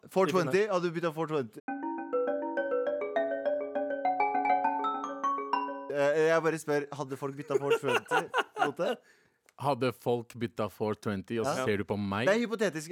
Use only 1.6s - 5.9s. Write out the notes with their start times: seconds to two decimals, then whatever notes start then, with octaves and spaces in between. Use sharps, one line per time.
1.68 C#4
1.83 E4
1.98 C#4
2.13 B4
2.27 C#4 D5
2.42 E4
2.57 C#4 C#5
2.71 B4
2.87 C#4 D5
3.01 G#4
3.16 C#4 E5
3.31 C#5
3.46 C#4 D5
3.61 G#4
3.75 C#4 D5
3.90 C#5
4.05 C#4 F#5
4.20 G#4 G#5
4.35 C#4 F#5
4.45 G#5
4.49 C#5 F#5
4.64 C#4 A5
4.79 G#4 E6
4.94 C#4
5.04 D6
5.09 C#5
5.24 C#4 C#6
5.38 G#4
5.53 C#4 B5
5.68 C#5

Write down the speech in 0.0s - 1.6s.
420, hadde du bytta 420?